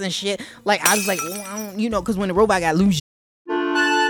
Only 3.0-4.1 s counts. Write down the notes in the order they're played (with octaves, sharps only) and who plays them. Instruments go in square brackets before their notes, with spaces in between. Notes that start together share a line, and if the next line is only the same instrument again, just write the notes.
[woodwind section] A3 D4 F4
[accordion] A5 F#6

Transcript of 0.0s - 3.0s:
and shit like i was like don't- you know because when the robot got loose